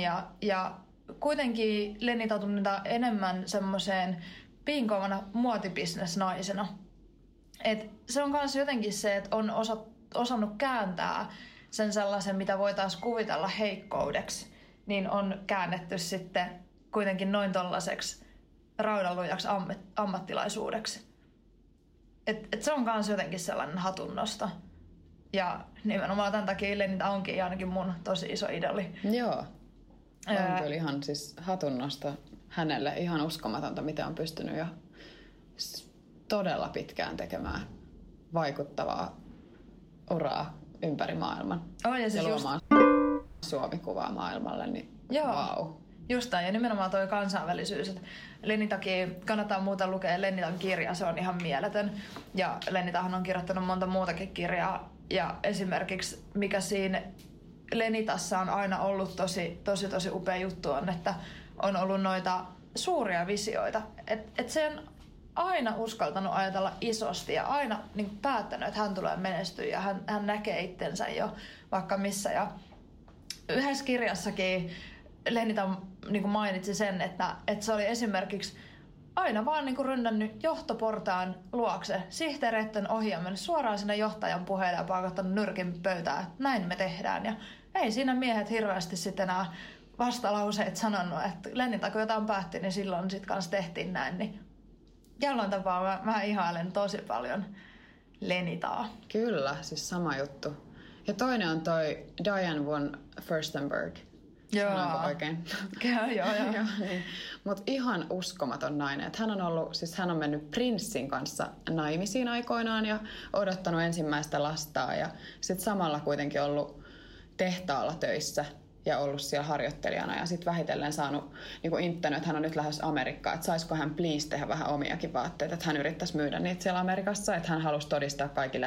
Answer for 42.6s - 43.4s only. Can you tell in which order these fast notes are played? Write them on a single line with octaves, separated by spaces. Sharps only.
D4 C5 B4